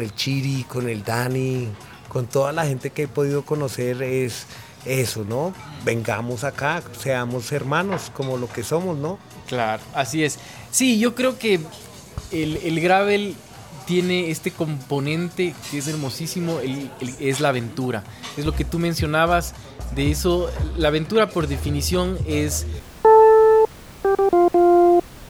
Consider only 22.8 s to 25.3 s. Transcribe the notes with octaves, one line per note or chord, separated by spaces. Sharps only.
A4
G4
G4
F4
F4